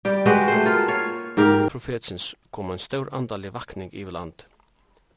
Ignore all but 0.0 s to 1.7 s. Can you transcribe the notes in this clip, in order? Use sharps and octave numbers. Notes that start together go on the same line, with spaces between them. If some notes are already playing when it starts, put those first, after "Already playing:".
G3 G4
G#3 F#4 G4 B4
A3 C5
A#3 F4
F4 C#5
G#2 G4 A#4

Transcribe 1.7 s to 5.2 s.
profetsins kom en stor andalig vakning i landet.